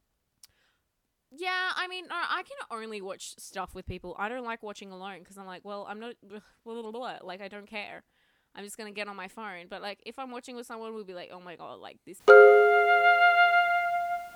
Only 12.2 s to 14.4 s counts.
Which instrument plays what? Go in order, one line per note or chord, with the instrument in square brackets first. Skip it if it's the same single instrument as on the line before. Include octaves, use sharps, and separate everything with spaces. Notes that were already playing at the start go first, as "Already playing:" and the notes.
[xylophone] G#4 C5 F6 [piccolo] F5